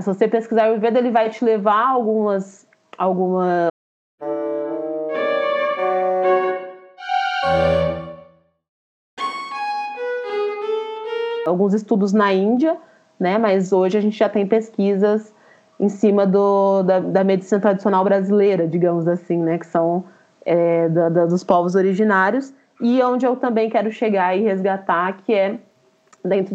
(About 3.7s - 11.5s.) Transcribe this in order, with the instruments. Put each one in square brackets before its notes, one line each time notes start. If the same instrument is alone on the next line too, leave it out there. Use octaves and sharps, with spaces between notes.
[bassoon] D3 [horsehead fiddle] E4
[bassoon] D#3
[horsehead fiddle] C#5 D5
[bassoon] F#3
[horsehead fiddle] F#4 C#5
[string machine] F#5 G5 F6
[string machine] E2 D5 [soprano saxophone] C#5
[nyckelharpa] C#6
G#5
B4
G#4
A4
A#4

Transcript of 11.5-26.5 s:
alguns estudos na Índia, né? mas hoje a gente já tem pesquisas em cima do, da, da medicina tradicional brasileira, digamos assim, né, que são é, da, da, dos povos originários, e onde eu também quero chegar e resgatar, que é dentro